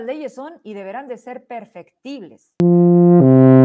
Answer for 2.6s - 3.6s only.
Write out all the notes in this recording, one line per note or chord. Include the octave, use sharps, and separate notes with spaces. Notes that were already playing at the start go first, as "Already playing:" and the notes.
Already playing: F3
C3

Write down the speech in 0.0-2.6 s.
leyes son y deberán de ser perfectibles.